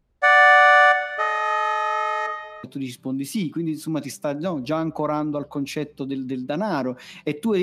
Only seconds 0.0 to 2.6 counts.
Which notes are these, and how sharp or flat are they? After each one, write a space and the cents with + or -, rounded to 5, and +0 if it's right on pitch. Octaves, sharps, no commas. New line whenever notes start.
D5 +0 F#5 +0
A4 -35 D#5 +0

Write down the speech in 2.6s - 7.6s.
E tu rispondi sì. Quindi insomma ti sta no, già ancorando al concetto del, del, denaro e tu hai